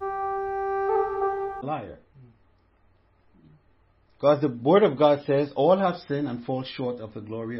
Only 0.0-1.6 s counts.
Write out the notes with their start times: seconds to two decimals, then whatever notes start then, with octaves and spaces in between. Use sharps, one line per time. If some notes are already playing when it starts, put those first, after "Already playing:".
Already playing: G4
0.89 A4
0.96 G4
1.22 G4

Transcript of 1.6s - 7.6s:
liar. Because the Word of God says, all have sinned and fall short of the glory